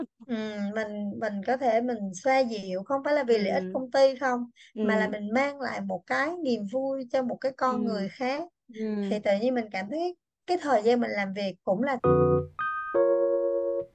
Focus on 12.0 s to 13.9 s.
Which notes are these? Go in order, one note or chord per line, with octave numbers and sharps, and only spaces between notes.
F2 D3 F#4 B4 D#6
D#6 G6
F4 A#4 C#5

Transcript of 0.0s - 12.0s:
Ừ, mình mình có thể mình xoa dịu không phải là vì lợi ích ừ công ty không mà là ừ mình mang lại một cái niềm vui cho một cái con ừ người khác. Ừ thì tự nhiên mình cảm thấy cái thời gian mình làm việc cũng là